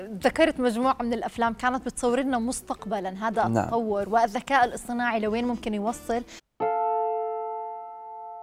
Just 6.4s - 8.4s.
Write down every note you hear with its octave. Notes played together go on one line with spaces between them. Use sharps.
A4 F5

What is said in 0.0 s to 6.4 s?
ذكرت مجموعة من الأفلام كانت بتصور لنا مستقبلا هذا نعم. التطور والذكاء الاصطناعي لوين ممكن يوصل